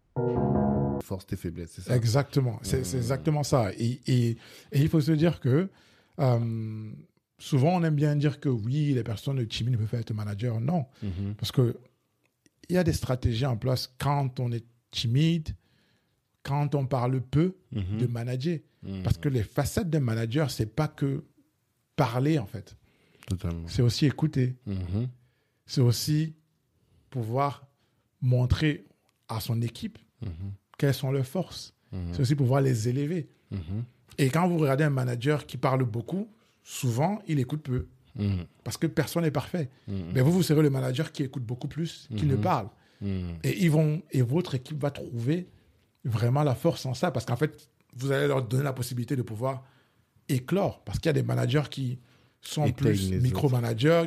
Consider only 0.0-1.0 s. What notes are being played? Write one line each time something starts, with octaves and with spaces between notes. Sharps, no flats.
B2 A#4
C#2
C#2
C#2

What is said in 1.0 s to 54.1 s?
forces, tes faiblesses, c'est ça? Exactement, c'est c'est exactement ça. Et, et, et il faut se dire que euh, souvent on aime bien dire que oui, les personnes timides ne peuvent pas être manager. Non, Mhm. parce que il y a des stratégies en place quand on est timide, quand on parle peu, de manager. Parce que les facettes d'un manager, c'est pas que parler en fait, c'est aussi écouter, Mhm. c'est aussi pouvoir montrer à son équipe quelles sont leurs forces. C'est aussi pouvoir les élever. Mhm. Et quand vous regardez un manager qui parle beaucoup, souvent, il écoute peu. Mhm. Parce que personne n'est parfait. Mais vous, vous serez le manager qui écoute beaucoup plus qu'il ne parle. Mhm. Et, ils vont, et votre équipe va trouver vraiment la force en ça. Parce qu'en fait, vous allez leur donner la possibilité de pouvoir éclore. Parce qu'il y a des managers qui sont plus micro-managers.